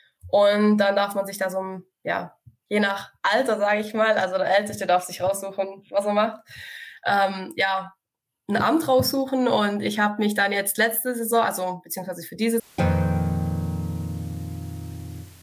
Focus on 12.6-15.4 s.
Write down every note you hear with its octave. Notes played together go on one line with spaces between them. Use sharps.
F2 A#2 D#3 B4 C5 G5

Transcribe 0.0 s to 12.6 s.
Und dann darf man sich da so, ja, je nach Alter, sage ich mal, also der Älteste darf sich raussuchen, was er macht. Ähm, ja, ein Amt raussuchen und ich habe mich dann jetzt letzte Saison, also beziehungsweise für diese